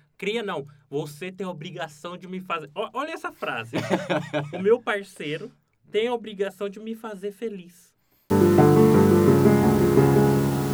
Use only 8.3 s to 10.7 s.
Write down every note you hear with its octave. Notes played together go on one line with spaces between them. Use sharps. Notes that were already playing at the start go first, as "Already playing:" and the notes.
Already playing: G2 D3 A3
F3
D3
A3
G2
F3
C#3
G#3
D2
F3
C#3
G#3